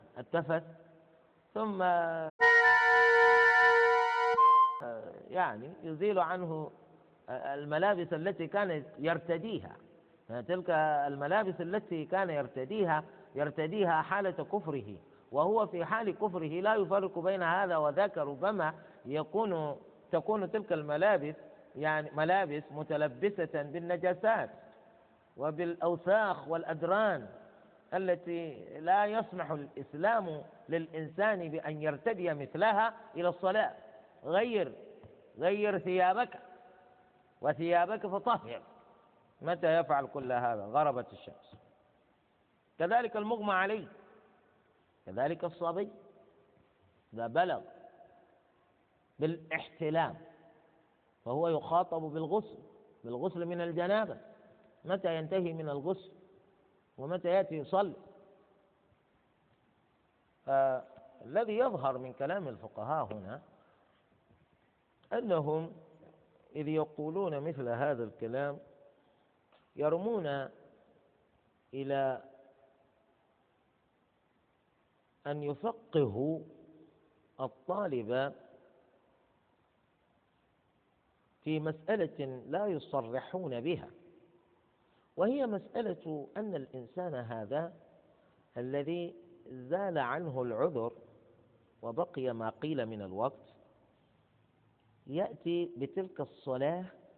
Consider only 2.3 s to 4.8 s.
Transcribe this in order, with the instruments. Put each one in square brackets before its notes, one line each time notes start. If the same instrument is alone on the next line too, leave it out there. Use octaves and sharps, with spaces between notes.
[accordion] A#4 F#5 B5 [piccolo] A#6
[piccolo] A6
C6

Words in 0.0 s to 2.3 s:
التفت ثم